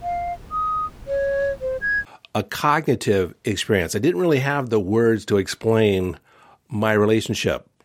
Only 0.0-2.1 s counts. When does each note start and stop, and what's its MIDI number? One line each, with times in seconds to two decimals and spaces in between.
0.02 0.33 77
0.51 0.85 87
1.07 1.51 73
1.61 1.77 72
1.81 1.98 92